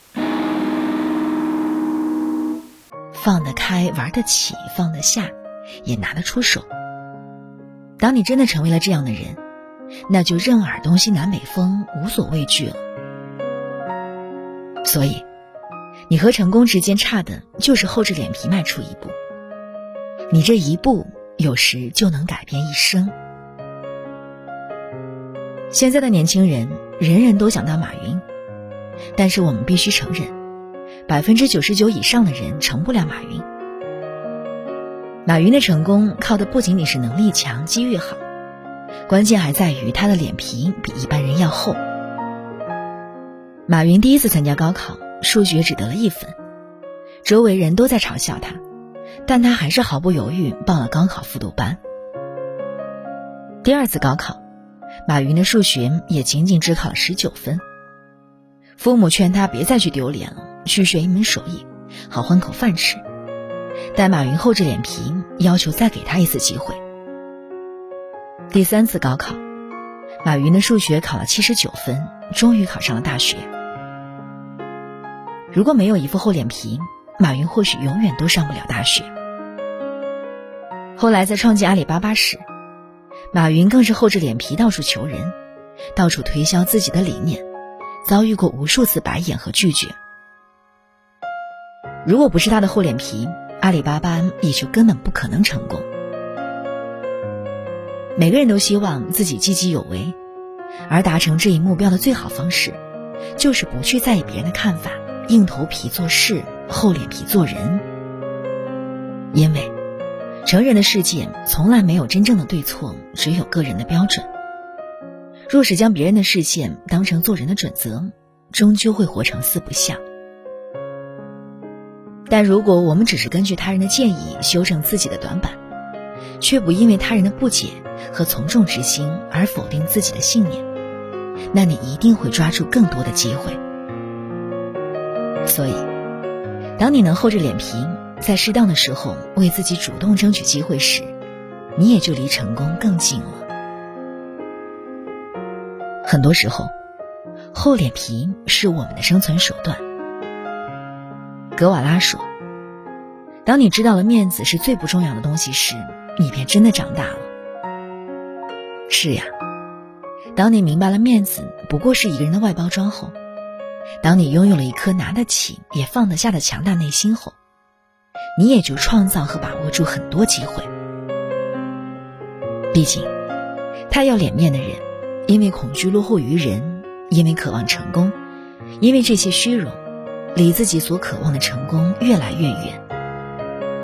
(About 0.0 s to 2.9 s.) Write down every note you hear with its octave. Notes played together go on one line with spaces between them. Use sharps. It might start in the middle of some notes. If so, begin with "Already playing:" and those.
B3 D#4 E4 G#4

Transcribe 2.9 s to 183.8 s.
放得开，玩得起，放得下，也拿得出手。当你真的成为了这样的人，那就任尔东西南北风，无所畏惧了。所以，你和成功之间差的就是厚着脸皮迈出一步。你这一步，有时就能改变一生。现在的年轻人，人人都想当马云，但是我们必须承认。百分之九十九以上的人成不了马云。马云的成功靠的不仅仅是能力强、机遇好，关键还在于他的脸皮比一般人要厚。马云第一次参加高考，数学只得了一分，周围人都在嘲笑他，但他还是毫不犹豫报了高考复读班。第二次高考，马云的数学也仅仅只考了十九分，父母劝他别再去丢脸了。去学一门手艺，好换口饭吃。但马云厚着脸皮要求再给他一次机会。第三次高考，马云的数学考了七十九分，终于考上了大学。如果没有一副厚脸皮，马云或许永远都上不了大学。后来在创建阿里巴巴时，马云更是厚着脸皮到处求人，到处推销自己的理念，遭遇过无数次白眼和拒绝。如果不是他的厚脸皮，阿里巴巴也就根本不可能成功。每个人都希望自己积极有为，而达成这一目标的最好方式，就是不去在意别人的看法，硬头皮做事，厚脸皮做人。因为，成人的世界从来没有真正的对错，只有个人的标准。若是将别人的视线当成做人的准则，终究会活成四不像。但如果我们只是根据他人的建议修正自己的短板，却不因为他人的不解和从众之心而否定自己的信念，那你一定会抓住更多的机会。所以，当你能厚着脸皮，在适当的时候为自己主动争取机会时，你也就离成功更近了。很多时候，厚脸皮是我们的生存手段。格瓦拉说：“当你知道了面子是最不重要的东西时，你便真的长大了。”是呀，当你明白了面子不过是一个人的外包装后，当你拥有了一颗拿得起也放得下的强大内心后，你也就创造和把握住很多机会。毕竟，太要脸面的人，因为恐惧落后于人，因为渴望成功，因为这些虚荣。离自己所渴望的成功越来越远，